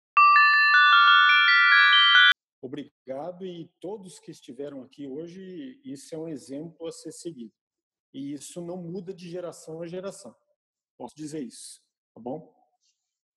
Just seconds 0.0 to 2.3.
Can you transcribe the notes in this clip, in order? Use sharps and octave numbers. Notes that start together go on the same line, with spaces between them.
D6
A6
A6
F#6
F6
F6
D7
B6
G#6
G7
F#6